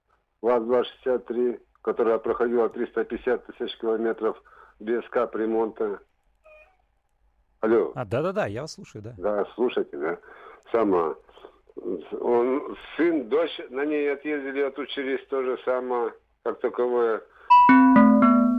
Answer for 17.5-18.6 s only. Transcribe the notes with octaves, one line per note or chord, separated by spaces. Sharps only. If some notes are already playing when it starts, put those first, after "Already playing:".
Already playing: B5
C4
A3
B3